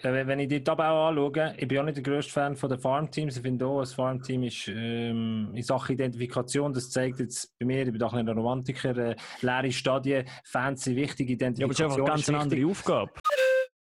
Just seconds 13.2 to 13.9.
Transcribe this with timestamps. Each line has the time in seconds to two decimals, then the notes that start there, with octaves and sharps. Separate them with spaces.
13.25 D#6
13.31 D5
13.37 C5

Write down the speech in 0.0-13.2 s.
Äh, Wenn ich die Tabelle anschaue, ich bin auch nicht der grösste Fan von den Farmteams. Ich finde auch, ein Farmteam ist ähm, in Sachen Identifikation, das zeigt jetzt bei mir, ich bin doch nicht ein Romantiker, äh, leere Stadien, Fans sind wichtig, Ja, aber es ist Identifikation einfach eine ganz andere Aufgabe.